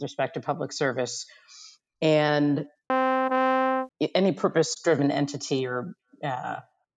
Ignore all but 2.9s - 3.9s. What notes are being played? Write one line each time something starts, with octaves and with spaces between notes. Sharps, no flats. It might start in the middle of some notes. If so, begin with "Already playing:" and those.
Already playing: C4
C4